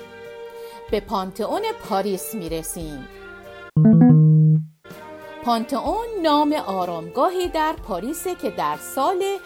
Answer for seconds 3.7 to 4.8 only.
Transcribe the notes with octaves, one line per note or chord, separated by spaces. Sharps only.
D#3
A3
E3
B3
D#3